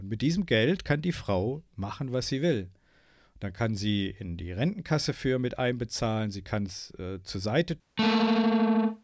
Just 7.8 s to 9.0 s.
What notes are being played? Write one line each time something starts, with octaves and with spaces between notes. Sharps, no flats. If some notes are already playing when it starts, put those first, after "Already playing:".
A3 A#3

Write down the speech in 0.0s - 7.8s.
Und mit diesem Geld kann die Frau machen, was sie will. Dann kann sie in die Rentenkasse für mit einbezahlen, sie kann es äh, zur Seite